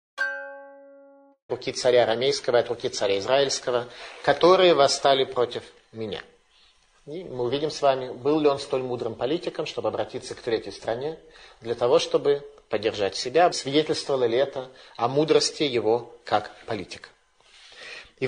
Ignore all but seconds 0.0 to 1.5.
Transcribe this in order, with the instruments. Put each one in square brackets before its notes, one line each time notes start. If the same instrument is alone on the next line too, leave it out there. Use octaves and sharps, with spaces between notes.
[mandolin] C#4 F#6 G6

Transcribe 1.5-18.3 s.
руки царя арамейского, от руки царя израильского, которые восстали против меня». И мы увидим с вами, был ли он столь мудрым политиком, чтобы обратиться к третьей стране, для того, чтобы поддержать себя, свидетельствовало ли это о мудрости его как политика. И